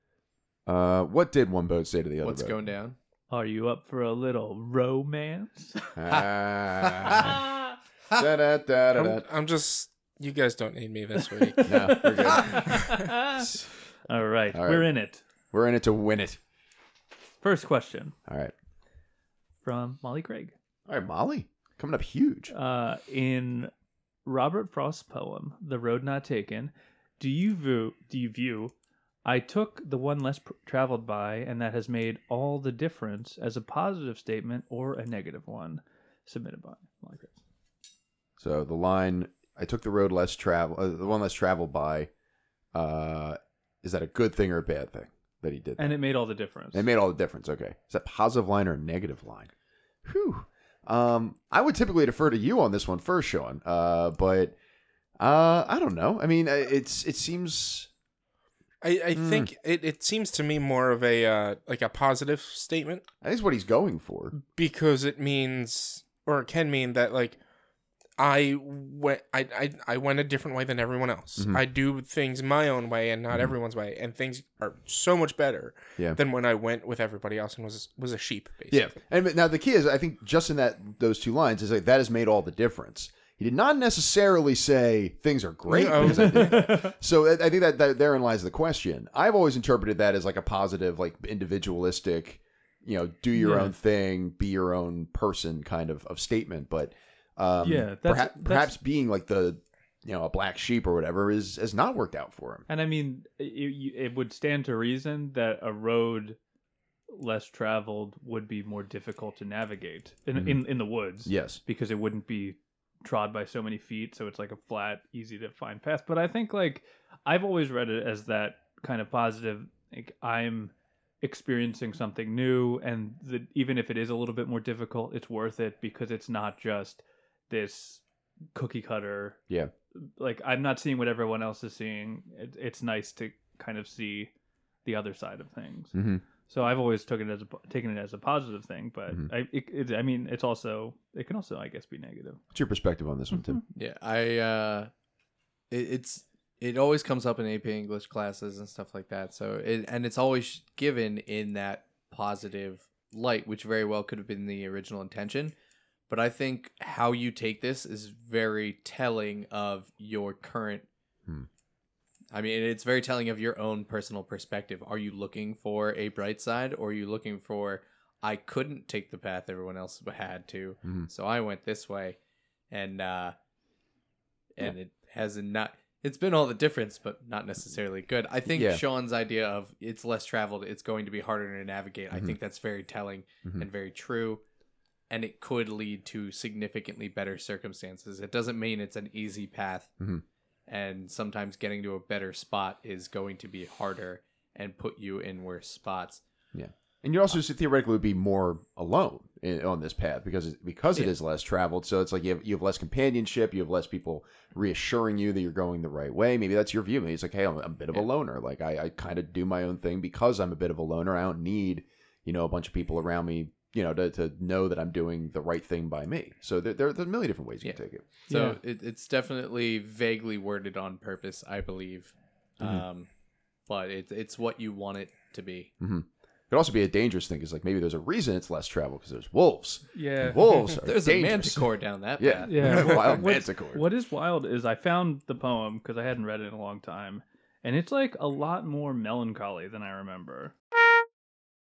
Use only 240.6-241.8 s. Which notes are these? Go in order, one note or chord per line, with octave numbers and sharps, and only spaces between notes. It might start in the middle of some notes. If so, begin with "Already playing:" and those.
A#4